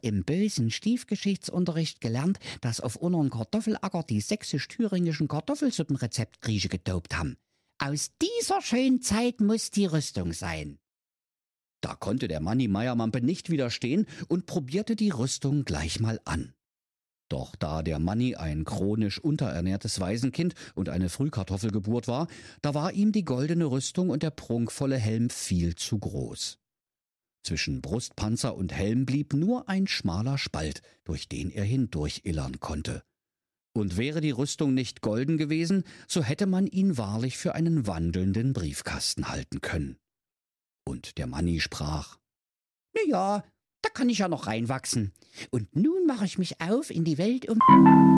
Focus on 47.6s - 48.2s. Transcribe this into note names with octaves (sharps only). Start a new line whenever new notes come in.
C6
D#3 G3 C4 E4 B5
A5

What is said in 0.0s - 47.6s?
im bösen Stiefgeschichtsunterricht gelernt, dass auf unseren Kartoffelacker die sächsisch-thüringischen Kartoffelsuppenrezeptgrieche gedopt haben. Aus dieser schönen Zeit muss die Rüstung sein. Da konnte der Manni Meiermampe nicht widerstehen und probierte die Rüstung gleich mal an. Doch da der Manni ein chronisch unterernährtes Waisenkind und eine Frühkartoffelgeburt war, da war ihm die goldene Rüstung und der prunkvolle Helm viel zu groß. Zwischen Brustpanzer und Helm blieb nur ein schmaler Spalt, durch den er hindurchillern konnte. Und wäre die Rüstung nicht golden gewesen, so hätte man ihn wahrlich für einen wandelnden Briefkasten halten können. Und der Manni sprach, Na ja, da kann ich ja noch reinwachsen. Und nun mache ich mich auf in die Welt, um